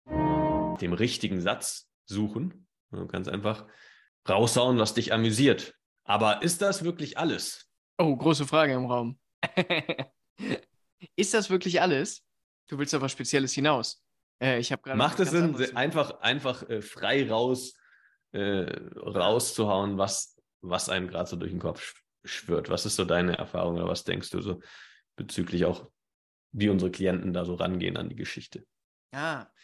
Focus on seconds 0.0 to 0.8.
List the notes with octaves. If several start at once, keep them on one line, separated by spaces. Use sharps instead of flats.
D2 C3 F3 D#4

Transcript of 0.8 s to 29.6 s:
dem richtigen Satz suchen. Du kannst einfach raushauen, was dich amüsiert. Aber ist das wirklich alles? Oh, große Frage im Raum. ist das wirklich alles? Du willst was Spezielles hinaus. Äh, ich habe gerade. Macht es Sinn, einfach, einfach äh, frei raus, äh, rauszuhauen, was, was einem gerade so durch den Kopf schwirrt? Was ist so deine Erfahrung oder was denkst du so bezüglich auch, wie unsere Klienten da so rangehen an die Geschichte? Ah,